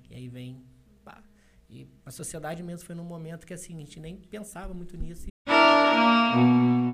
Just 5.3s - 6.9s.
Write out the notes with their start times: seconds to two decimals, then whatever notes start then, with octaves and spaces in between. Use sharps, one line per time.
5.47 D4 E4 A#4
5.95 A#3
6.33 B2